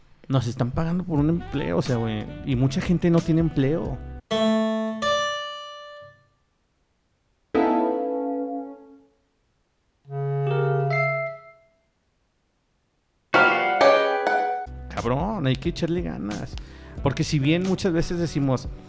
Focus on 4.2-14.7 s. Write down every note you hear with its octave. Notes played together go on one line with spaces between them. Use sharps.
A3
D5
B3 C#4 D#4 E4 A4 B4 F5
C#3
G4 A#4
E5 C7
F3 G3 A#3 F#4 B4 F5
F5 F#5
C#4 G4 G#4 B4 D#5 G5
F#5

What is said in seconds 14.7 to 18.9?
Cabrón, hay que echarle ganas. Porque si bien muchas veces decimos,